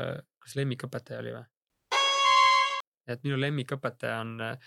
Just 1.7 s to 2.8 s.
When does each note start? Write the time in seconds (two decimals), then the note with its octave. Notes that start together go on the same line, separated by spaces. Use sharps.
1.92 C#5
2.24 C6